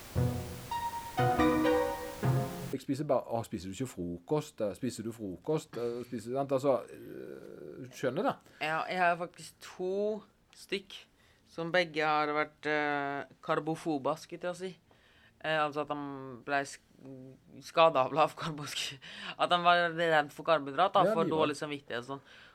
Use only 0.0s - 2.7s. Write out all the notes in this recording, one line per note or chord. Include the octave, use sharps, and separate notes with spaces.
F2 B2
A#5
B2 F4 D#5 F#5
D#2 B3 D#4 B4 D6 A#6
B4 C#5 G5 A#5
C3 F3 G#3